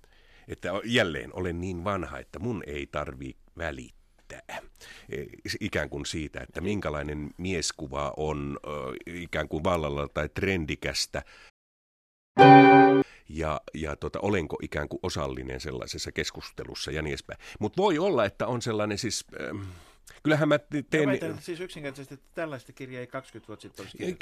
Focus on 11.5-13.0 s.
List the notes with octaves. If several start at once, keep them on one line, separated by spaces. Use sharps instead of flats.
C#3 G4 B4 G5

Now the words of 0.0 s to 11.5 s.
että jälleen olen niin vanha, että mun ei tarvi välittää E, ikään kuin siitä, että minkälainen mieskuva on ikään kuin vallalla tai trendikästä